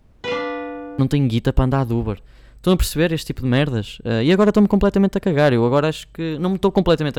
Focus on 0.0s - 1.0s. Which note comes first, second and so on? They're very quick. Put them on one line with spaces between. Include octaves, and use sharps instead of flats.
B4 F5 D4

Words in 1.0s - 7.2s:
não tenho guita para andar de Uber. Estão a perceber este tipo de merdas? Uh, e agora estou-me completamente a cagar. Eu agora acho que não me estou completamente